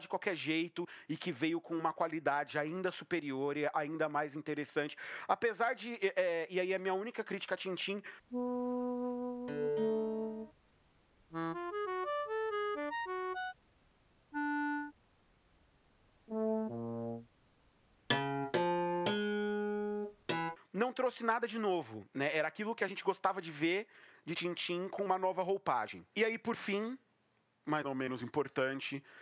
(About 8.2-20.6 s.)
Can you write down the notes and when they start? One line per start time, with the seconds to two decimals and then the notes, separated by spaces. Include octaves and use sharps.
8.31 B3
9.48 D3
9.77 A3 D#4
11.33 E3
11.54 F4
11.72 G#4
11.86 F#4
12.05 D5
12.28 A4
12.51 G#4
12.76 D4
12.91 A#5
13.07 F#4
13.35 F#5
14.35 D4
16.30 A3
16.68 A#2
18.10 C#3
18.54 F3
19.06 G#3
20.29 E3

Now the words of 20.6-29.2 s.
não trouxe nada de novo. Né? Era aquilo que a gente gostava de ver de Tintim com uma nova roupagem. E aí, por fim, mais ou menos importante,